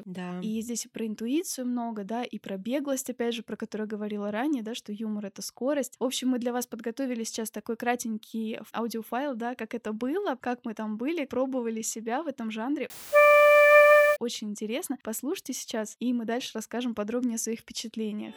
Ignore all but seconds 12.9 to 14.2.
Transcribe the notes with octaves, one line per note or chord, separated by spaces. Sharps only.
D5